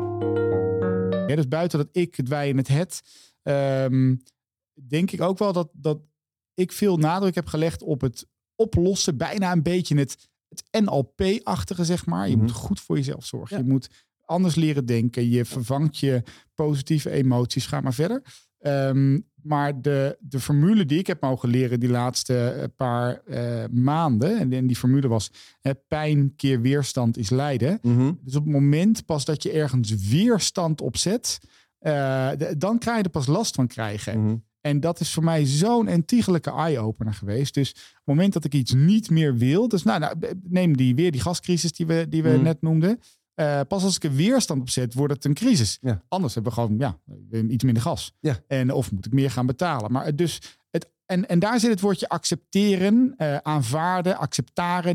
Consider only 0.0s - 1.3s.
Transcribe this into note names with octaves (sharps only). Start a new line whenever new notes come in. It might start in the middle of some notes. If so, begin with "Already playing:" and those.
Already playing: G#2 F4
G#2 A#4
A#4
F#2
F#3
D5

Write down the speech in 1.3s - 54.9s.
Hè, dus buiten dat ik, het wij en het het, ehm, denk ik ook wel dat, dat ik veel nadruk heb gelegd op het oplossen. Bijna een beetje het, het NLP-achtige, zeg maar. Je Mhm. moet goed voor jezelf zorgen. Ja. Je moet anders leren denken. Je vervangt je positieve emoties. Ga maar verder. Ehm, maar de, de formule die ik heb mogen leren die laatste eh, paar eh, maanden, en, en die formule was pijn keer weerstand is lijden. Mhm. Dus op het moment pas dat je ergens weerstand op zet, eh, de- dan krijg je er pas last van krijgen. Mhm. En dat is voor mij zo'n entiegelijke eye-opener geweest. Dus op het moment dat ik iets niet meer wil, dus nou, nou neem die weer die gascrisis die we, die we Mhm. net noemden. Eh, pas als ik er weerstand op zet, wordt het een crisis. Ja. Anders hebben we gewoon ja, iets minder gas. Ja. En, of moet ik meer gaan betalen. Maar dus en, en daar zit het woordje accepteren, eh, aanvaarden, acceptaren.